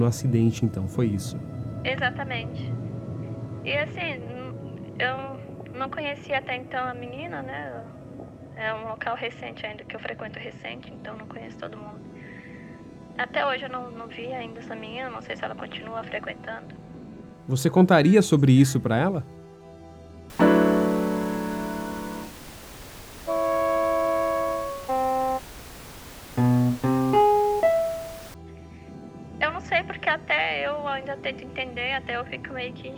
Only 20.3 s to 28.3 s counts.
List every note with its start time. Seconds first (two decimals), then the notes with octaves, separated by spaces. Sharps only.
20.39 F#3 A3 D4 E4 B4
23.28 E4 C#5
24.89 C4
26.37 B2
26.84 C3
27.13 G#4
27.63 E5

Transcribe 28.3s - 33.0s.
Eu não sei porque até eu ainda tento entender, até eu fico meio que em